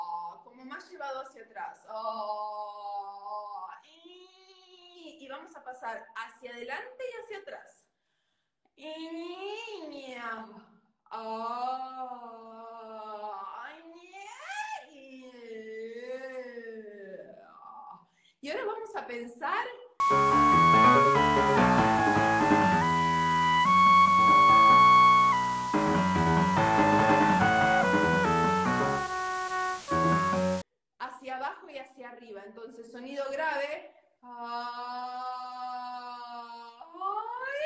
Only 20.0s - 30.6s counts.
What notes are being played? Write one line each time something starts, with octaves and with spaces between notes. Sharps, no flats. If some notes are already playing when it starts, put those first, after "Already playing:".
Already playing: C#6
C#2 C#3
D2 D3 C#6
E2 E3
A2 A3
B2 B3
C#3 C#4
C#3 C#4
D2 D3 B5
C#2 C#3
C#3
B1 B2 A5
A1 A2
A2 G#5
G#2
A1 A2
G#1 G#2 A5
G#1 G#2
F#2
E2
B5
F#2 C#6
F#2
F#2 C#6
A2
G#1 G#2
A1 A2
B1 B2
B5
G#1 G#2
E2
F#2
E2
E2
F#2
A1 A2 A5
G#1 G#2
G#2
A1 A2
G#1 G#2
G#1 G#2
F#2
A1 A2 F#5
A1 A2
F#2 B4
G#1 G#2
E2
F#2
E2 A4
F#2
B1 B2 F#4
C#2 C#3
F#4
F#4
E2 E3 C#5
E3
F#2 F#3
F#2 F#3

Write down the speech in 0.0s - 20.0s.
más llevado hacia atrás. Oh, y, vamos a pasar hacia adelante y hacia atrás. Y, ahora vamos a pensar